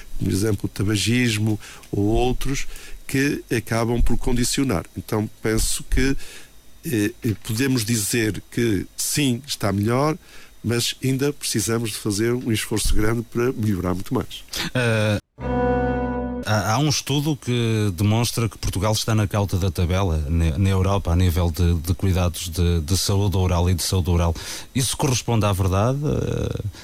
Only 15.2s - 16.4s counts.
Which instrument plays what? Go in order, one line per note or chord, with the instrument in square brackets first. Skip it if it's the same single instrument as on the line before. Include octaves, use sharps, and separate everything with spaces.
[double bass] C2 B3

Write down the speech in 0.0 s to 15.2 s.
por exemplo, o tabagismo ou outros, que acabam por condicionar. Então penso que eh, eh, podemos dizer que sim, está melhor, mas ainda precisamos de fazer um esforço grande para melhorar muito mais. Uh,